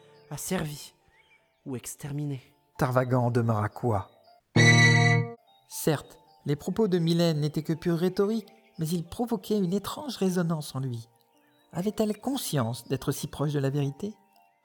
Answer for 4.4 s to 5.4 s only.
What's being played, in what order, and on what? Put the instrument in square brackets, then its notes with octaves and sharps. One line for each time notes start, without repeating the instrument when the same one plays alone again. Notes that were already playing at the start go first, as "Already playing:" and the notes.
[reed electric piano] A#2 D#3 [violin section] A#3 B6 C#7